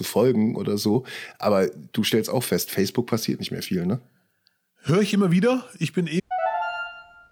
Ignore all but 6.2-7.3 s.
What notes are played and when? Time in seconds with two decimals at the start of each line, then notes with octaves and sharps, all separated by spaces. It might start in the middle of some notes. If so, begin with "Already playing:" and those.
6.31 F#5
6.38 E5
6.46 A5
6.54 F5
6.62 F6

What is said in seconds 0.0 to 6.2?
folgen oder so, aber du stellst auch fest, Facebook passiert nicht mehr viel, ne? Höre ich immer wieder. Ich bin eh